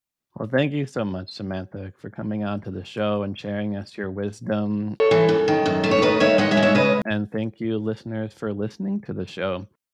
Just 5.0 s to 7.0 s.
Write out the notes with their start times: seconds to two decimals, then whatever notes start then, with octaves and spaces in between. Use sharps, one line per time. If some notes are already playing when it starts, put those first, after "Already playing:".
Already playing: A4 C#5
5.11 E3
5.29 F#2
5.48 D#3
5.66 F#2
5.84 A3
5.91 C#5
6.02 D#3 B4 D#5
6.20 D#3 C#5 E5
6.38 G#3 D#5 F#5
6.51 C#5 E5
6.57 G#3
6.63 C#5 E5
6.75 C#3 B4 D#5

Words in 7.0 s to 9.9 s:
And thank you, listeners, for listening to the show.